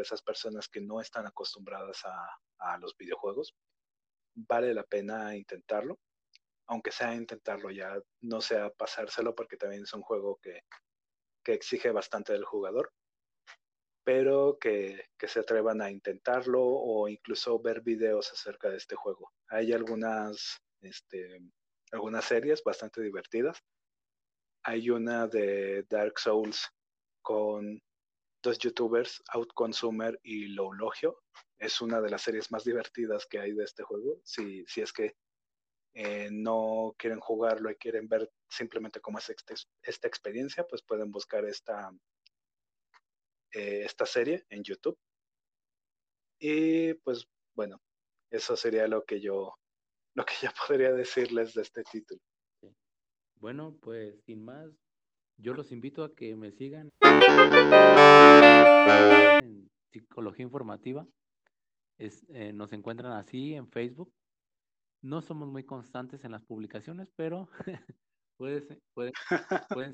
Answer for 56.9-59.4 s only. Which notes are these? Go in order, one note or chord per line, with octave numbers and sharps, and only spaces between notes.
D2 F4 G#4
G4 B4
D2
G#4 C5
D2
B4 D5
G3 C5 D#5
D3
D2
D4 D5 F5
D4
G#2
D4